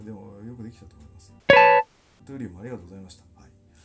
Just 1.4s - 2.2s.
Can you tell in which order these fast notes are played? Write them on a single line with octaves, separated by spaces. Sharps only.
C#5 B4 A5